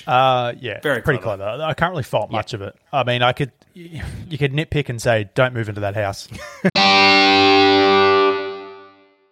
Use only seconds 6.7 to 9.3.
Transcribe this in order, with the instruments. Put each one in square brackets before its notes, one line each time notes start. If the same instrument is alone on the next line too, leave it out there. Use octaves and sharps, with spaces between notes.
[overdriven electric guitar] D4 G4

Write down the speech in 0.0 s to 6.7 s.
Uh, yeah, Very pretty clever. clever. I can't really fault much of it. I mean, I could you could nitpick and say, "Don't move into that house,"